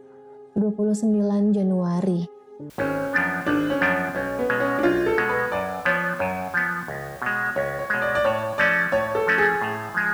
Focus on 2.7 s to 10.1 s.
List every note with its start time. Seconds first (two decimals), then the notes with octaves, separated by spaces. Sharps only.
2.78 G#1 C#4
3.13 F#2 F3 B3 D4
3.46 G#1 D4
3.70 C#4
3.81 F#2 F3 B3 D4
4.15 B1 C#4
4.39 B3
4.49 B2 G#3
4.60 C#4
4.78 D4
4.83 B1 F4
5.06 A4
5.18 B2 G#3
5.29 B4
5.52 F#2 D5
5.85 F3 B3 C#5
6.19 F#2 C#5
6.54 F3 B3
6.88 C#2
7.22 B2 G#3
7.56 C#2 C#5
7.79 C#5
7.90 B2 G#3
8.02 D5
8.15 D5
8.24 A2 C#5
8.58 F3 A3 C#4 D5
8.92 A2 C#5
9.15 A4
9.27 F3 A3 C#4
9.38 G#4
9.62 A2
9.94 F3 G#3